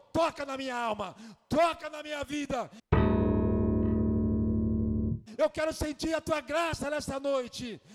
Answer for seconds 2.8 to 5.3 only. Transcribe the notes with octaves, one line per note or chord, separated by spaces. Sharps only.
D1 G2